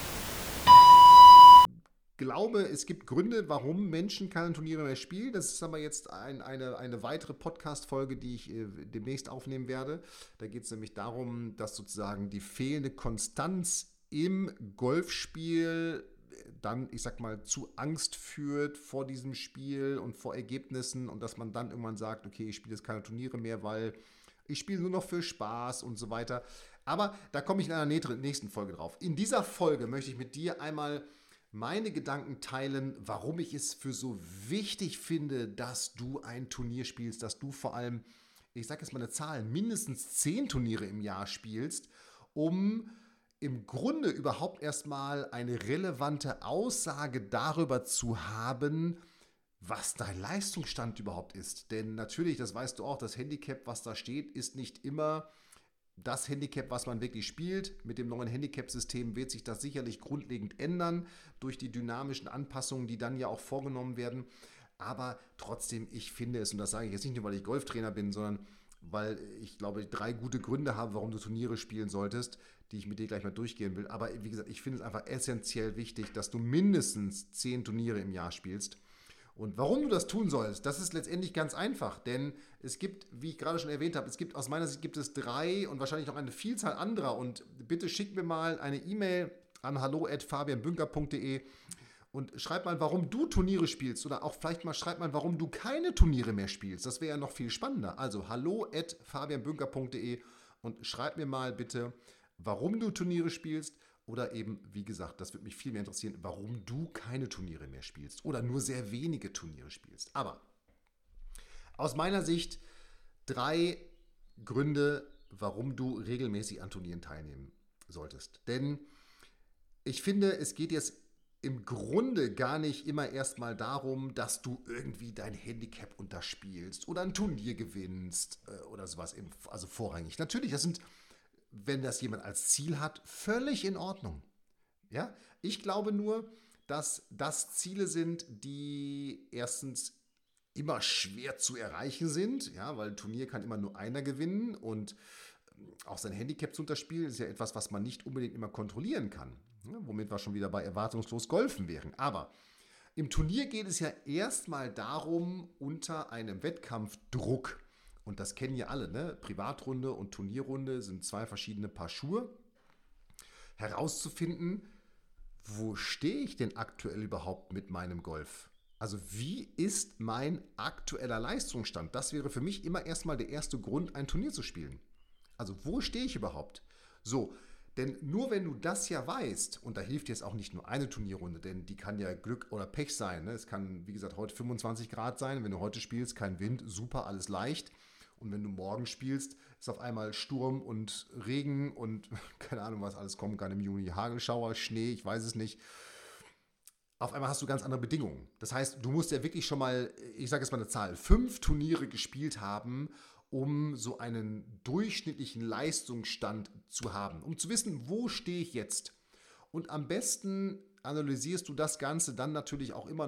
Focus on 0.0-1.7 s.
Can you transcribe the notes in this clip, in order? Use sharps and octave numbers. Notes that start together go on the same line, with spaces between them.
B5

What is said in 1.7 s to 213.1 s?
glaube, es gibt Gründe, warum Menschen keine Turniere mehr spielen. Das ist aber jetzt ein, eine, eine weitere Podcast-Folge, die ich äh, demnächst aufnehmen werde. Da geht es nämlich darum, dass sozusagen die fehlende Konstanz im Golfspiel dann, ich sag mal, zu Angst führt vor diesem Spiel und vor Ergebnissen und dass man dann irgendwann sagt, okay, ich spiele jetzt keine Turniere mehr, weil ich spiele nur noch für Spaß und so weiter. Aber da komme ich in einer nächsten Folge drauf. In dieser Folge möchte ich mit dir einmal meine Gedanken teilen, warum ich es für so wichtig finde, dass du ein Turnier spielst, dass du vor allem, ich sage jetzt mal eine Zahl, mindestens zehn Turniere im Jahr spielst, um im Grunde überhaupt erstmal eine relevante Aussage darüber zu haben, was dein Leistungsstand überhaupt ist. Denn natürlich, das weißt du auch, das Handicap, was da steht, ist nicht immer das Handicap, was man wirklich spielt. Mit dem neuen Handicap-System wird sich das sicherlich grundlegend ändern durch die dynamischen Anpassungen, die dann ja auch vorgenommen werden. Aber trotzdem, ich finde es, und das sage ich jetzt nicht nur, weil ich Golftrainer bin, sondern weil ich glaube, drei gute Gründe habe, warum du Turniere spielen solltest, die ich mit dir gleich mal durchgehen will. Aber wie gesagt, ich finde es einfach essentiell wichtig, dass du mindestens zehn Turniere im Jahr spielst. Und warum du das tun sollst, das ist letztendlich ganz einfach, denn es gibt, wie ich gerade schon erwähnt habe, es gibt aus meiner Sicht gibt es drei und wahrscheinlich noch eine Vielzahl anderer und bitte schick mir mal eine E-Mail an hallo@fabianbünker.de und schreib mal, warum du Turniere spielst oder auch vielleicht mal schreib mal, warum du keine Turniere mehr spielst. Das wäre ja noch viel spannender. Also hallo@fabianbünker.de und schreib mir mal bitte, warum du Turniere spielst oder eben, wie gesagt, das würde mich viel mehr interessieren, warum du keine Turniere mehr spielst oder nur sehr wenige Turniere spielst. Aber aus meiner Sicht drei Gründe, warum du regelmäßig an Turnieren teilnehmen solltest. Denn ich finde, es geht jetzt im Grunde gar nicht immer erstmal darum, dass du irgendwie dein Handicap unterspielst oder ein Turnier gewinnst äh, oder sowas, also vorrangig. Natürlich, das sind wenn das jemand als Ziel hat, völlig in Ordnung. Ja? Ich glaube nur, dass das Ziele sind, die erstens immer schwer zu erreichen sind, ja, weil Turnier kann immer nur einer gewinnen und ähm, auch sein Handicap zu unterspielen ist ja etwas, was man nicht unbedingt immer kontrollieren kann, ja, womit wir schon wieder bei erwartungslos Golfen wären. Aber Im Turnier geht es ja erstmal darum, unter einem Wettkampfdruck, und das kennen ja alle, ne? Privatrunde und Turnierrunde sind zwei verschiedene Paar Schuhe, herauszufinden, wo stehe ich denn aktuell überhaupt mit meinem Golf? Also wie ist mein aktueller Leistungsstand? Das wäre für mich immer erstmal der erste Grund, ein Turnier zu spielen. Also wo stehe ich überhaupt? So, denn nur wenn du das ja weißt, und da hilft jetzt auch nicht nur eine Turnierrunde, denn die kann ja Glück oder Pech sein. Ne? Es kann, wie gesagt, heute 25 Grad sein. Wenn du heute spielst, kein Wind, super, alles leicht. Und wenn du morgen spielst, ist auf einmal Sturm und Regen und keine Ahnung, was alles kommen kann im Juni. Hagelschauer, Schnee, ich weiß es nicht. Auf einmal hast du ganz andere Bedingungen. Das heißt, du musst ja wirklich schon mal, ich sage jetzt mal eine Zahl, fünf Turniere gespielt haben, um so einen durchschnittlichen Leistungsstand zu haben, um zu wissen, wo stehe ich jetzt. Und am besten analysierst du das Ganze dann natürlich auch immer